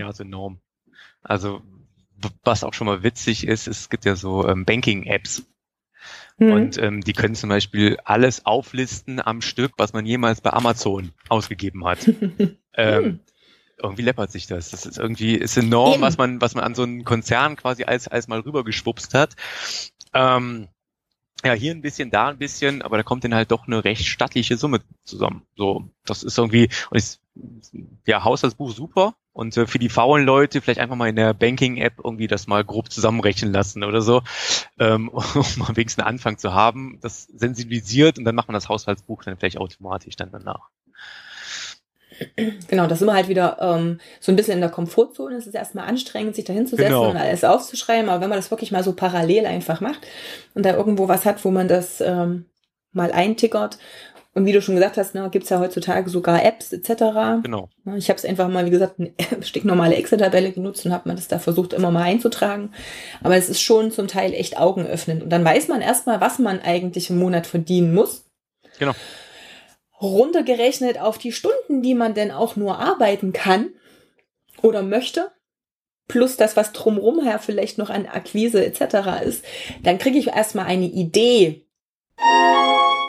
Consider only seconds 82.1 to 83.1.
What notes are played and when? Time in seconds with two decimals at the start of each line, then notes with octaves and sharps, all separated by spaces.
82.22 C4 F4 G#4 A#5
82.58 C#6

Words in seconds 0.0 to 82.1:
Ja, ist enorm. Also was auch schon mal witzig ist, es gibt ja so ähm, Banking-Apps. Hm. Und ähm, die können zum Beispiel alles auflisten am Stück, was man jemals bei Amazon ausgegeben hat. ähm, hm irgendwie läppert sich das. Das ist irgendwie, ist enorm, Eben. was man, was man an so einen Konzern quasi als, als mal rübergeschwupst hat. Ähm, ja, hier ein bisschen, da ein bisschen, aber da kommt dann halt doch eine recht stattliche Summe zusammen. So, das ist irgendwie, und ist, ja, Haushaltsbuch super. Und äh, für die faulen Leute vielleicht einfach mal in der Banking-App irgendwie das mal grob zusammenrechnen lassen oder so, ähm, um mal wenigstens einen Anfang zu haben. Das sensibilisiert und dann macht man das Haushaltsbuch dann vielleicht automatisch dann danach. Genau, das sind wir halt wieder ähm, so ein bisschen in der Komfortzone. Es ist erstmal anstrengend, sich da hinzusetzen genau. und alles aufzuschreiben. Aber wenn man das wirklich mal so parallel einfach macht und da irgendwo was hat, wo man das ähm, mal eintickert und wie du schon gesagt hast, ne, gibt ja heutzutage sogar Apps etc. Genau. Ich habe es einfach mal, wie gesagt, eine stinknormale Excel-Tabelle genutzt und habe man das da versucht, immer mal einzutragen. Aber es ist schon zum Teil echt augenöffnend. Und dann weiß man erstmal, was man eigentlich im Monat verdienen muss. Genau runtergerechnet auf die Stunden, die man denn auch nur arbeiten kann oder möchte. plus das, was drumrum her vielleicht noch an Akquise etc. ist, dann kriege ich erstmal eine Idee,